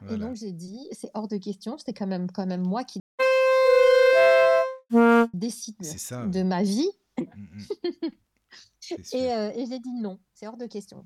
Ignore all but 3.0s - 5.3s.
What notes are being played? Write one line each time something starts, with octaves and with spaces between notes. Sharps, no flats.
C5
B4
E5
A#3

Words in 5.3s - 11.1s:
décide c'est ça. de ma vie. Mm, mm. C'est sûr. Et, euh, et j'ai dit non, c'est hors de question.